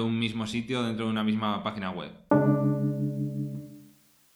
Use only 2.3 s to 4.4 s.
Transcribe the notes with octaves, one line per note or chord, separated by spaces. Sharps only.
C#3 G#3 D4